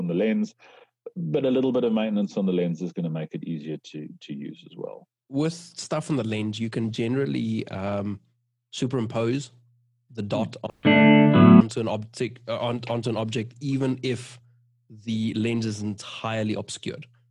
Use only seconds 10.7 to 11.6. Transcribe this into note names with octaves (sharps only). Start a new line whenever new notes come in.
D3 A3 D4
A2 F#3 B3 E4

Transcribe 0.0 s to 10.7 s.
on the lens, but a little bit of maintenance on the lens is going to make it easier to, to use as well. With stuff on the lens, you can generally um, superimpose the dot mm.